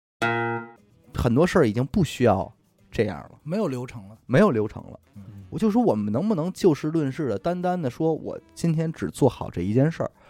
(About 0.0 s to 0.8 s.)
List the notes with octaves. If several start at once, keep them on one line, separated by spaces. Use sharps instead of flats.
A#2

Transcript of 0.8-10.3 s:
很多事儿已经不需要这样了，没有流程了。没有流程了。嗯我就说我们能不能就事论事的，单单的说我今天只做好这一件事儿，